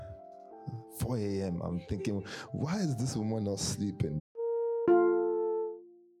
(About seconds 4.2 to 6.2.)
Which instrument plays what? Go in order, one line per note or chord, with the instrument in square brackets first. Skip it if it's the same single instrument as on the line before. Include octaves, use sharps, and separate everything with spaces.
[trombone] A#4
[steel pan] F4 [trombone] A4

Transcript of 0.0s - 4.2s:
4 a.m. I'm thinking, why is this woman not sleeping?